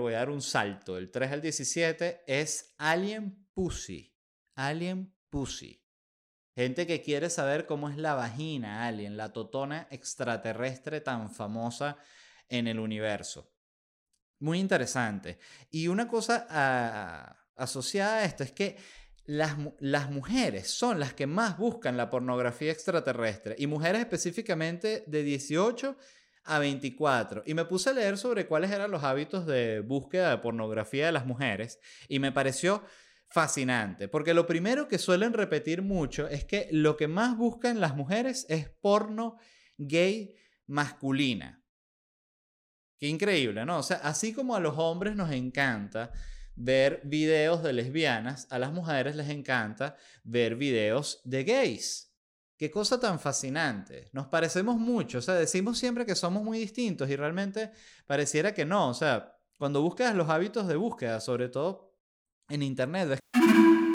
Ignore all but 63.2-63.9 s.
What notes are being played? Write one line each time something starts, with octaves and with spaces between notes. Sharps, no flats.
B3
E4
A3
E4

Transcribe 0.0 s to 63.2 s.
voy a dar un salto. El 3 al 17 es Alien Pussy. Alien Pussy. Gente que quiere saber cómo es la vagina alien, la totona extraterrestre tan famosa en el universo. Muy interesante. Y una cosa ah, asociada a esto es que las, las, mujeres son las que más buscan la pornografía extraterrestre y mujeres específicamente de 18 a 24. Y me puse a leer sobre cuáles eran los hábitos de búsqueda de pornografía de las mujeres y me pareció fascinante, porque lo primero que suelen repetir mucho es que lo que más buscan las mujeres es porno gay masculina. Qué increíble, ¿no? O sea, así como a los hombres nos encanta ver videos de lesbianas, a las mujeres les encanta ver videos de gays. Qué cosa tan fascinante. Nos parecemos mucho, o sea, decimos siempre que somos muy distintos y realmente pareciera que no. O sea, cuando buscas los hábitos de búsqueda, sobre todo en Internet, ves